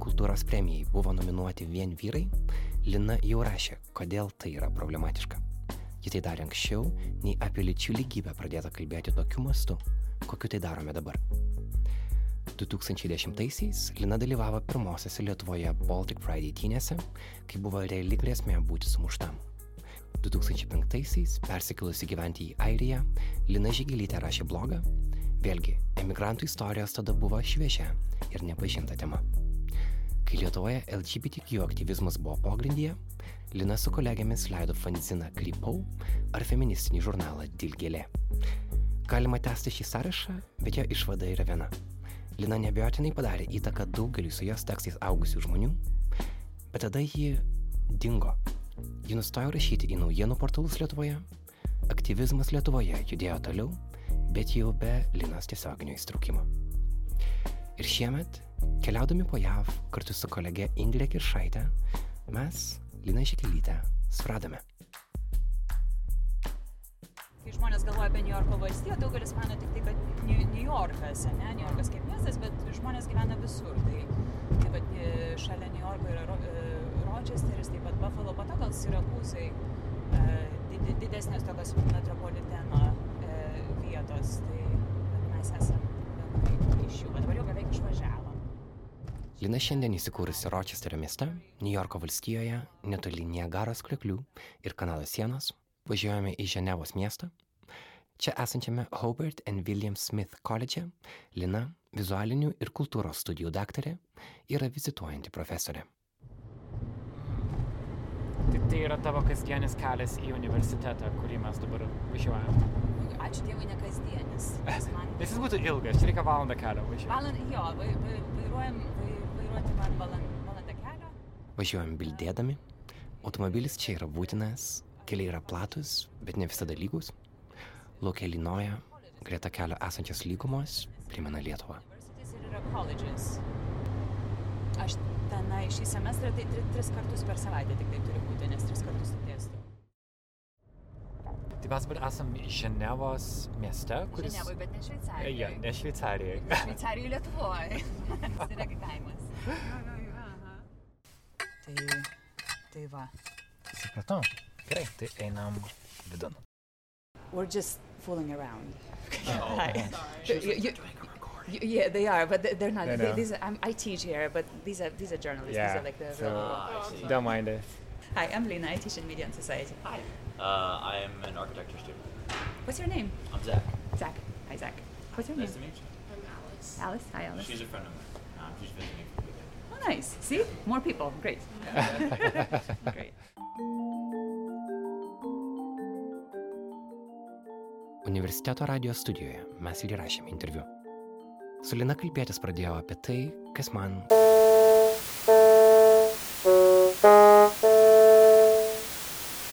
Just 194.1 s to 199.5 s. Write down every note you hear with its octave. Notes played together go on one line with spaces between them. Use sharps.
A3
A3
F#3
G#3
A3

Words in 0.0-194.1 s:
kultūros premijai buvo nominuoti vien vyrai, Lina jau rašė, kodėl tai yra problematiška. Ji tai darė anksčiau, nei apie lyčių lygybę pradėta kalbėti tokiu mastu, kokiu tai darome dabar. 2010-aisiais Lina dalyvavo pirmosiose Lietuvoje Baltic Pride eitynėse, kai buvo reali grėsmė būti sumuštam. 2005-aisiais persikėlusi gyventi į Airiją, Lina Žygelytė rašė blogą. Vėlgi, emigrantų istorijos tada buvo šviežia ir nepažinta tema. Kai Lietuvoje LGBTQ aktyvizmas buvo pogrindyje, Lina su kolegėmis leido fanziną Krypau ar feministinį žurnalą Dilgėlė. Galima tęsti šį sąrašą, bet jo išvada yra viena. Lina nebejotinai padarė įtaką daugeliu su jos tekstais augusių žmonių, bet tada ji dingo Ji nustojo rašyti į naujienų portalus Lietuvoje. Aktyvizmas Lietuvoje judėjo toliau, bet jau be Linos tiesioginio įstraukimo. Ir šiemet, keliaudami po JAV kartu su kolege Indrė Kiršaitė, mes, Lina Žikelytė, suradome. Kai žmonės galvoja apie New Yorko valstiją, daugelis mano tik tai, kad New Yorkas, ne, New Yorkas kaip miestas, bet žmonės gyvena visur. Tai, tai va, šalia New Yorko yra Rochesteris, taip pat Buffalo, po to gal Sirakūzai, e, didesnės tokios metropoliteno e, vietos. Tai mes esame iš jų, bet dabar jau beveik išvažiavom. Lina šiandien įsikūrusi Rochesterio mieste, New Yorko valstijoje, netoli Niagaros kliklių ir kanalo sienos, važiuojame į Ženevos miestą. Čia esančiame Hobart and William Smith koledže Lina, vizualinių ir kultūros studijų daktarė, yra vizituojanti profesorė. Tai, yra tavo kasdienis kelias į universitetą, kurį mes dabar važiuojam. Ačiū Dievui, ne kasdienis. Man... Nes jis būtų ilgas, čia reikia valandą kelio važiuoti. Valand, jo, vai, vai, vairuojam, vai, vairuoti man valand, valandą kelio. Važiuojam bildėdami, automobilis čia yra būtinas, keliai yra platus, bet ne visada lygus. Laukia linoja, greta kelio esančios lygumos primena Lietuvą. Universities ir yra colleges. Aš tenai šį semestrą tai tri, tris kartus per savaitę tik tai turi būti, nes tris kartus dėstau. Tai mes dabar esam Ženevos mieste, kuris... Ženevai, bet ne Šveicarijoje. Ja, ne Šveicarijoje. Šveicarijoje Lietuvoje. tai yra kaimas. Tai, tai va. Supratau. Gerai, tai einam vidun. We're just fooling around. Hi. You- you- you- yeah, they are, but they- they're not. I They, these are, I'm, I teach here, but these are these are journalists. These are like the. so, don't mind it. Hi, I'm Lena. I teach in Media and Society. Hi. Uh, I am an architecture student. What's your name? I'm Zach. Zach. Hi, Zach. What's your Nice to name? meet you. I'm Alice. Alice. Hi, Alice. She's a friend of mine. Um, she's visiting for the. Oh, nice. See, more people. Great. Great. Universiteto radio studijoje mes ir įrašėme interviu. Su Lina kalbėtis pradėjau apie tai, kas man,